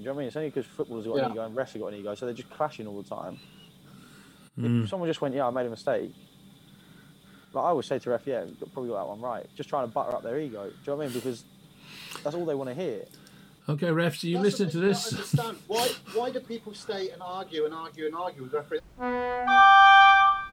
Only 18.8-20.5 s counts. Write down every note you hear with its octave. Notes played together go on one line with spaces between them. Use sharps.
B3
G5 D6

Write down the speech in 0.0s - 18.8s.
Do you know what I mean? It's only because football's got Yeah. an ego and refs have got an ego, so they're just clashing all the time. Mm. If someone just went, "Yeah, I made a mistake," like I always say to ref, "Yeah, you probably got that one right." Just trying to butter up their ego. Do you know what I mean? Because that's all they want to hear. Okay, refs, are you that's listening to this? Understand. Why? Why do people stay and argue and argue and argue with referees?